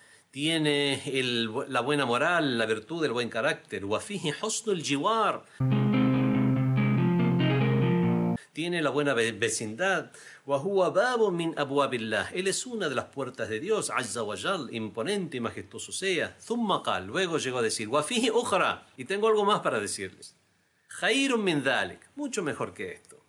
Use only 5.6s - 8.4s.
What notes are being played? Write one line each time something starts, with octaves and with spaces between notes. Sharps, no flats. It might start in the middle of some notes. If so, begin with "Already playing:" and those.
Already playing: C3
G#3
C3 C4
G#3
C3
C3
G#3
F3
C3 A#3
C3 D#4
G#4
G#3 A#4
F3
A#2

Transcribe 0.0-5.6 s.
tiene el, la buena moral, la virtud, el buen carácter. Wa fihi husnul jiwar,